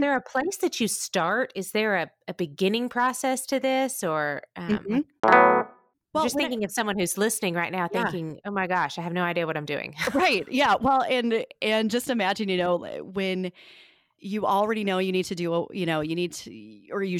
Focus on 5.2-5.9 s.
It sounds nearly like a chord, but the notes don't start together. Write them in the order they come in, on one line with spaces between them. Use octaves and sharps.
A2 F#3 B3